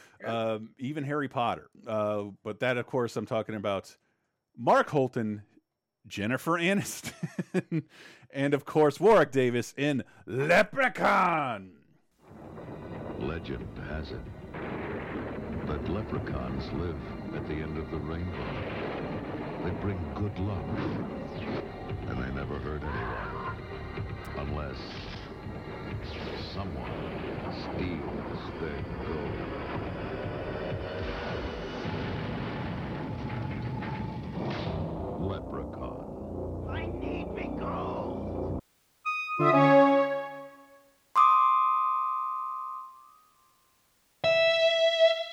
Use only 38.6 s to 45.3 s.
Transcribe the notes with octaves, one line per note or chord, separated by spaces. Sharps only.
D#6
D3 F4 E5 D#6
C#4 C#5
C6 D6 D#6
E5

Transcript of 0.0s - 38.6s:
um, even Harry Potter. Uh, but that, of course, I'm talking about Mark Holton, Jennifer Aniston, and of course Warwick Davis in Leprechaun. Legend has it that leprechauns live at the end of the rainbow. They bring good luck, and they never hurt anyone. Unless someone steals their gold. Leprechaun. I need me gold.